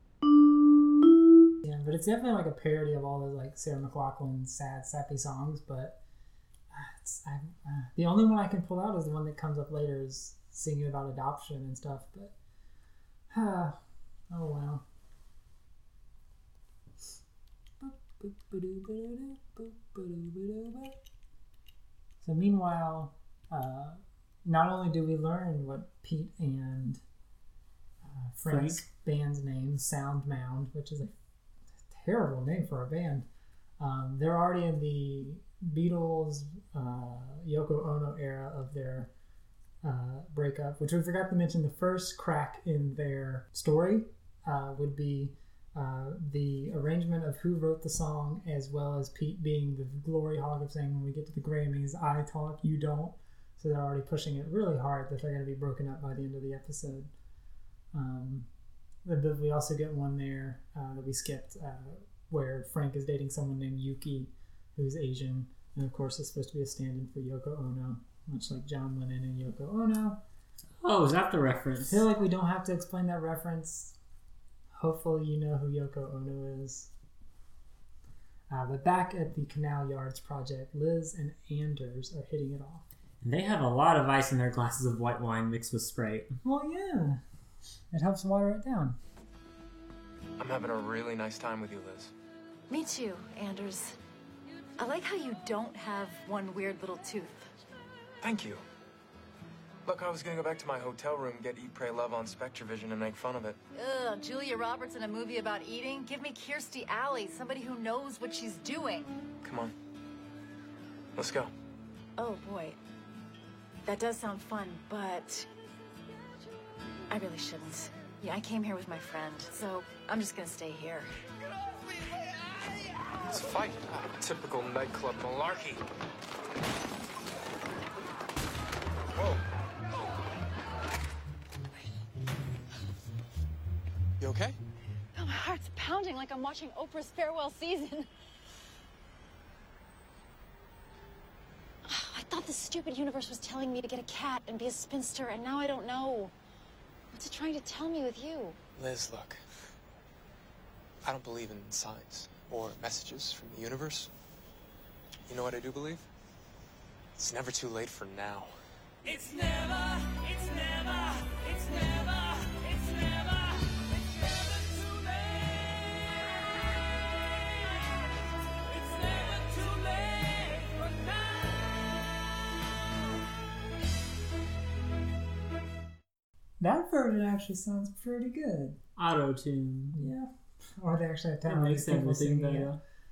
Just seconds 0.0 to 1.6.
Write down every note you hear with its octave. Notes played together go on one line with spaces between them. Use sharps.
D4
E4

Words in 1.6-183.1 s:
Yeah, but it's definitely like a parody of all those like Sarah McLachlan sad, sappy songs. But uh, it's I, uh, the only one I can pull out is the one that comes up later is singing about adoption and stuff. But uh, oh well. So meanwhile, uh, not only do we learn what Pete and uh, Frank's Frank. band's name, Sound Mound, which is a terrible name for a band. Um, they're already in the Beatles, uh, Yoko Ono era of their uh, breakup, which we forgot to mention. The first crack in their story uh, would be uh, the arrangement of who wrote the song, as well as Pete being the glory hog of saying, when we get to the Grammys, I talk, you don't. So they're already pushing it really hard that they're going to be broken up by the end of the episode. Um, but we also get one there uh, that we skipped uh, where Frank is dating someone named Yuki, who's Asian, and of course is supposed to be a stand-in for Yoko Ono, much like John Lennon and Yoko Ono. Oh, is that the I reference? feel like we don't have to explain that reference. Hopefully, you know who Yoko Ono is. Uh, but back at the Canal Yards project, Liz and Anders are hitting it off. They have a lot of ice in their glasses of white wine mixed with Sprite. Well, yeah, it helps water it down. I'm having a really nice time with you, Liz. Me too, Anders. I like how you don't have one weird little tooth. Thank you. Look, I was gonna go back to my hotel room, get Eat, Pray, Love on Spectravision, and make fun of it. Ugh, Julia Roberts in a movie about eating? Give me Kirstie Alley, somebody who knows what she's doing. Come on. Let's go. Oh boy. That does sound fun, but I really shouldn't. Yeah, I came here with my friend, so I'm just gonna stay here. Let's fight. Ah, typical nightclub malarkey. Whoa. You okay? Oh, my heart's pounding like I'm watching Oprah's farewell season. Oh, I thought the stupid universe was telling me to get a cat and be a spinster, and now I don't know. What's it trying to tell me with you? Liz, look. I don't believe in signs or messages from the universe. You know what I do believe? It's never too late for now. It's never, it's never, it's never, That version actually sounds pretty good. Auto tune. Yeah. Or they actually have talented makes people singing it.